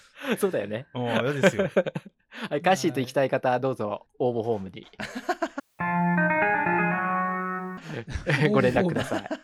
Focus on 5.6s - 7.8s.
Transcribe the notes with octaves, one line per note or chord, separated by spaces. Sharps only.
F3 F4
D#4
D#4
G#3 G#4
D4
F3 F4
G#3 G#4
F#3 F#4